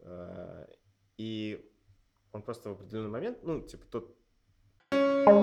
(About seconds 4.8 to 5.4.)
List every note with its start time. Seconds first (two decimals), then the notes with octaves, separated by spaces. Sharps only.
4.92 C#4
5.27 G#3